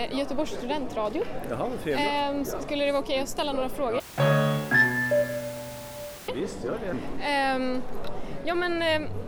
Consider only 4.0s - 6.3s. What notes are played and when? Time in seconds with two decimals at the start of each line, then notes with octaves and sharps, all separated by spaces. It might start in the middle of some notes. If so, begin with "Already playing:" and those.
4.18 D2 C#5 D#5
4.71 B2 G#6 A6
5.11 D5